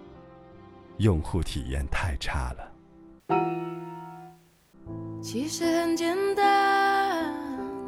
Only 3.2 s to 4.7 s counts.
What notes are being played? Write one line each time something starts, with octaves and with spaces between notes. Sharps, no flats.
E3 F4 F#5 A#5 E6 D#7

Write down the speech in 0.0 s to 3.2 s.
用户体验太差了。